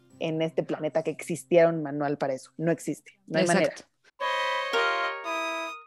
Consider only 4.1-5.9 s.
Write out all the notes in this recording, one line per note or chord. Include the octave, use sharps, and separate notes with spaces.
C5 C#5 D#5 B5
F4 G4 A#4 D#5
E4 D#6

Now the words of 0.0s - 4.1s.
en este planeta que existiera un manual para eso, no existe, no hay manera.